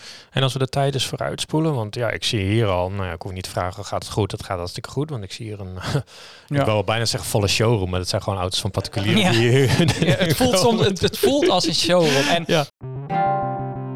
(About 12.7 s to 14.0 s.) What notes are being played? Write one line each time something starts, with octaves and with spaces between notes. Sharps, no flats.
C3
C#3
E3 G3 C4 F4
C#3
C3
C3
C3